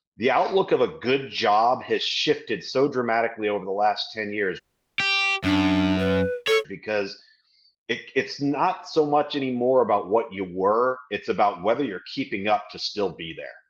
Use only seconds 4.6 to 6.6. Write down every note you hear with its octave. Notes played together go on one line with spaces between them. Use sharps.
G4
F#2 D4
B4
A4 C#5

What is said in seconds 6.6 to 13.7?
because it, it's not so much anymore about what you were it's about whether you're keeping up to still be there